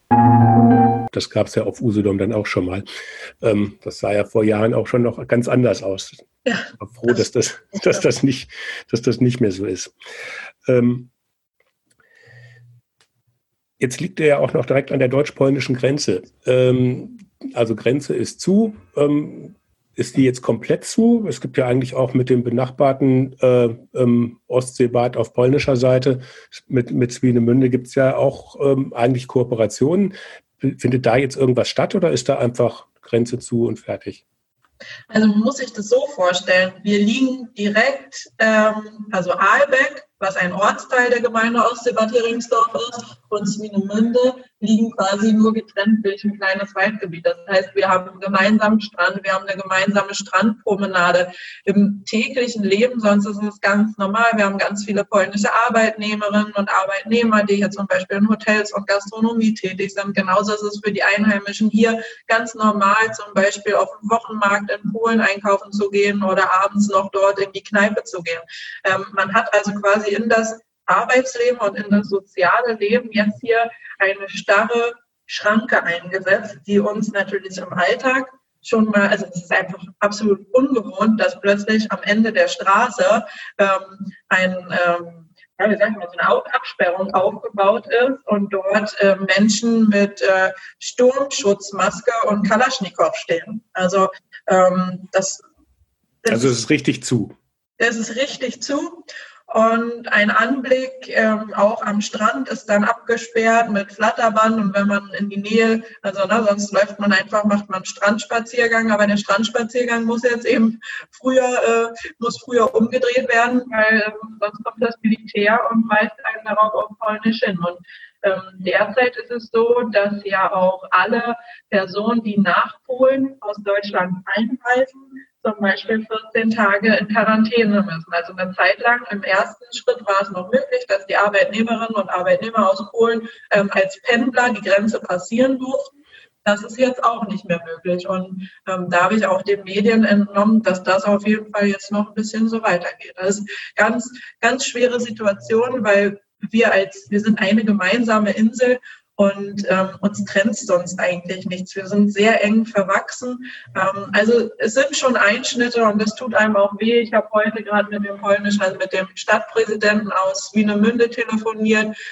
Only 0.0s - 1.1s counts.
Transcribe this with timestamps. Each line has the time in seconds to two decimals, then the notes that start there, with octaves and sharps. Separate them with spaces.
0.11 A#2 G#5
0.26 A#2
0.40 A#2 G5
0.56 A#3
0.71 A#3 G5